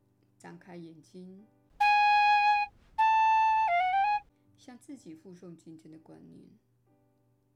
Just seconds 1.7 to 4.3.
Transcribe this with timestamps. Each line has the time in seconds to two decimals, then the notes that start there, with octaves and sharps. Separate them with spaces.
1.80 G#5
2.98 A5
3.68 F5
3.80 F#5
3.93 G5
4.04 G#5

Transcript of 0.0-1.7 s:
张开眼睛，